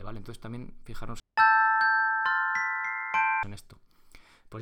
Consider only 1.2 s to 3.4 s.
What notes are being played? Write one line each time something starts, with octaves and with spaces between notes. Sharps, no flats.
A5 E6 G6 A6
G6
C6 F6 A6
B6
C7
A5 C6 G6 D7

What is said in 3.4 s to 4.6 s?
en esto pues